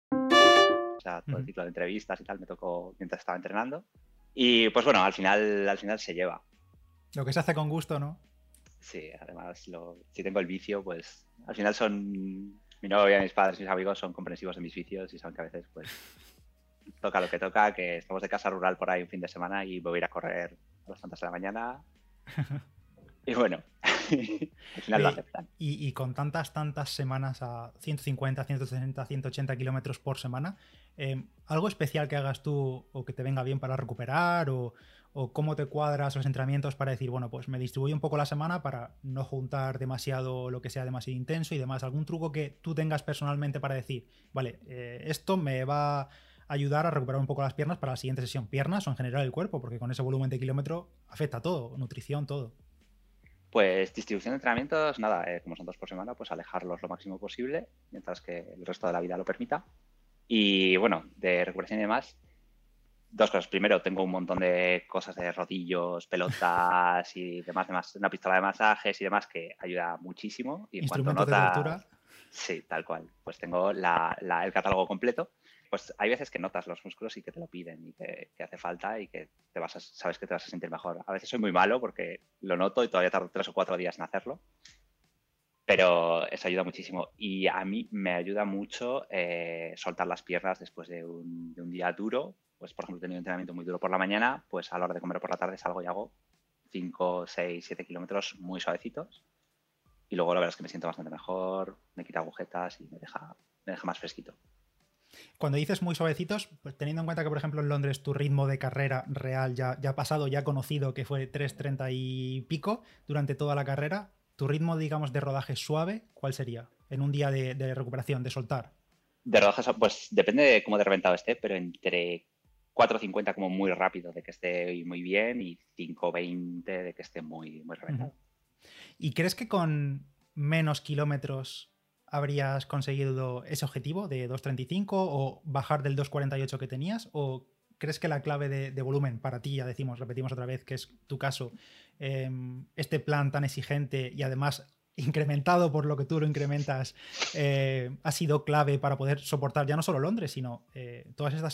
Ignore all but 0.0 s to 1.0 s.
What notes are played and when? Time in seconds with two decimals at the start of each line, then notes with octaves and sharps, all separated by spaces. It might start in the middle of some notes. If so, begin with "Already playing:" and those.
0.12 C4
0.31 F4 D5
0.40 G4
0.44 F4
0.56 G4
0.69 F4